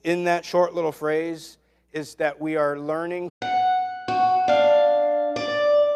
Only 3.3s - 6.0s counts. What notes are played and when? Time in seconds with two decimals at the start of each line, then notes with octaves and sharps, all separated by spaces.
3.42 F#5
4.08 F#4
4.48 D4 F5
5.36 D5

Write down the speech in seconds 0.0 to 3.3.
in that short little phrase is that we are learning